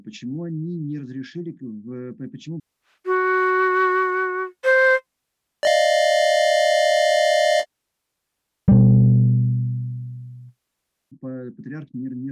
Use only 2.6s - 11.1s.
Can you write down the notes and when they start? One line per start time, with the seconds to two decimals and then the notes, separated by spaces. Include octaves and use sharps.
3.06 F#4
4.64 C5
5.63 D5 D#5 F5
8.68 B2 G3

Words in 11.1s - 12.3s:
патриарх не, не